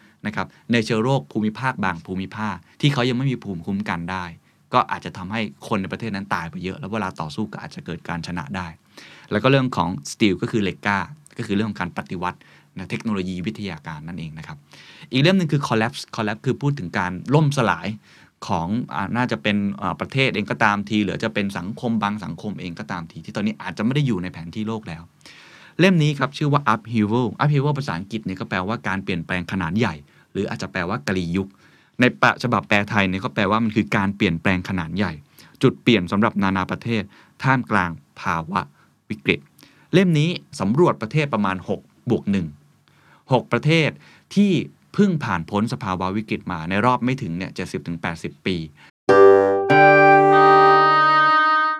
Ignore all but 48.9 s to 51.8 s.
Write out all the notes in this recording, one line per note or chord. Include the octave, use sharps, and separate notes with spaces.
G2 G4
D3 G4 G5
D#4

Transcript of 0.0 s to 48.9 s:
นะครับในเชื้อโรคภูมิภาคบางภูมิภาค ที่เขายังไม่มีภูมิคุ้มกันได้ก็อาจจะทำให้คนในประเทศนั้นตายไปเยอะ แล้วเวลาต่อสู้ก็อาจจะเกิดการชนะได้แล้วก็เรื่องของสตีลก็คือเหล็กก้าก็คือเรื่องของการปฏิวัตินะเทคโนโลยีวิทยาการนั่นเองนะครับ อีกเรื่องหนึ่งคือ collapse collapse คือพูดถึงการล่มสลาย ของอน่าจะเป็นประเทศเองก็ตามที หรือจะเป็นสังคมบางสังคมเองก็ตามที ที่ตอนนี้อาจจะไม่ได้อยู่ในแผนที่โลกแล้ว เล่มนี้ครับชื่อว่า upheaval upheaval ภาษาอังกฤษเนี่ยก็แปลว่าการเปลี่ยนแปลงขนาดใหญ่ หรืออาจจะแปลว่ากลียุคในฉบับแปลไทยเนี่ยก็แปลว่ามันคือการเปลี่ยนแปลงขนาดใหญ่จุดเปลี่ยนสำหรับนานาประเทศท่ามกลางภาวะวิกฤตเล่มนี้ สำรวจประเทศประมาณ6บวก 1 6 ประเทศ ที่เพิ่งผ่านพ้นสภาวะวิกฤตมาในรอบไม่ถึงเนี่ยเจ็ดสิบถึงแปดสิบปี